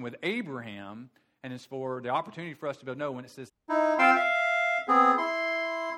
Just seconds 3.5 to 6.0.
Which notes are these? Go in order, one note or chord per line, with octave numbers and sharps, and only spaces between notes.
D#4 E4
C4 F4 F5 G5 C6 E6
E5 F5
B3 C4 G#4
E4 C6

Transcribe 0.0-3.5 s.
with Abraham, and it's for the opportunity for us to be able to know when it says